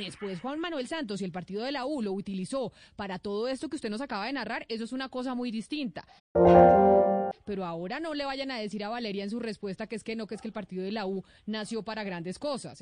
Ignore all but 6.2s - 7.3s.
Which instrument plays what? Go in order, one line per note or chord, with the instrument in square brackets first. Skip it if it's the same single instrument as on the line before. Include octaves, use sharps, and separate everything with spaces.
[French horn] F3 [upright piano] A#4 D5
[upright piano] C5 F5
D5 G5
[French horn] G3